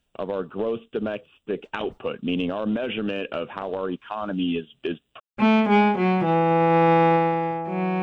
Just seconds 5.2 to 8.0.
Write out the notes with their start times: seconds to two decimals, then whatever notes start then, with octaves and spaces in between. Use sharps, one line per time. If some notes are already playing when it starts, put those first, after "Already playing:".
5.39 A3
5.68 G#3
5.97 F#3
6.25 E3
7.68 F#3